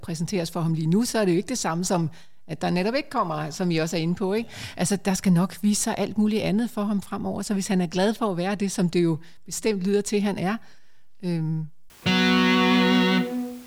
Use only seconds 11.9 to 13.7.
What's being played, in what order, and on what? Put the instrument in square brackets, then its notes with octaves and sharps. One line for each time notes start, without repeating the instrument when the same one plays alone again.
[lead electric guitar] F#3 [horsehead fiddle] B3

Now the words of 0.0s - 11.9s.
præsenteres for ham lige nu, så er det jo ikke det samme som, at der netop ikke kommer, som vi også er inde på. Ikke? Altså, der skal nok vise sig alt muligt andet for ham fremover, så hvis han er glad for at være det, som det jo bestemt lyder til, han er, øhm,